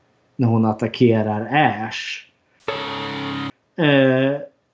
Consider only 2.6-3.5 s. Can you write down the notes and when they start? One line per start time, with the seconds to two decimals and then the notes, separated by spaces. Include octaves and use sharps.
2.68 G#2 C#3 A4 C#5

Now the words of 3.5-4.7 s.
Eh,